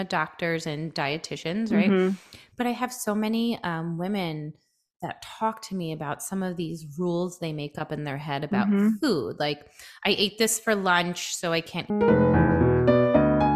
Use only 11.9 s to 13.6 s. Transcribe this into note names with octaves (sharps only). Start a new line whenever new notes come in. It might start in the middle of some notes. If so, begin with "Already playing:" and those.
Already playing: G#3
A#4
F1 B4
E2
B2
B3 D5
D2 D#5
G#5